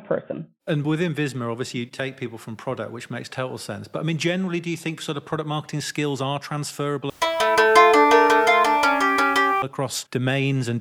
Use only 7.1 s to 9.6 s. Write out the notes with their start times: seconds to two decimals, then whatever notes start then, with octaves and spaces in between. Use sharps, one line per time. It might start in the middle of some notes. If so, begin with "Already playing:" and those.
7.22 E4
7.40 A3
7.58 A3
7.75 F4
7.94 D4
8.11 A3 A#4
8.30 A3
8.47 F4
8.65 D4
8.83 C#4
9.01 G4
9.18 C#4
9.36 G4